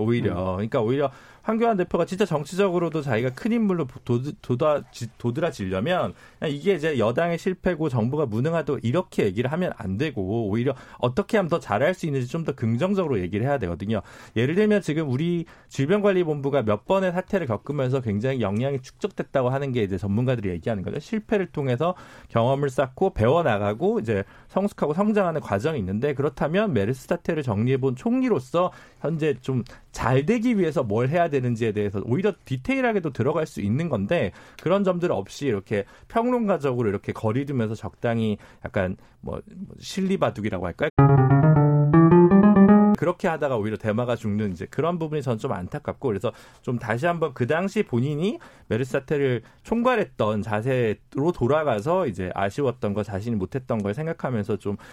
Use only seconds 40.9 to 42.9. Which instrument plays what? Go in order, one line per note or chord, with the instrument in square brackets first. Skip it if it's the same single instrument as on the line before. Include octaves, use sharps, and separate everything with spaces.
[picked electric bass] C#3
C#3
C3
C#3
D#3
D3
E3
F3
G3
G#3
G3
G#3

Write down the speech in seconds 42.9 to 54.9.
그렇게 하다가 오히려 대마가 죽는 이제 그런 부분이 저는 좀 안타깝고 그래서 좀 다시 한번 그 당시 본인이 메르스 사태를 총괄했던 자세로 돌아가서 이제 아쉬웠던 거 자신이 못했던 걸 생각하면서 좀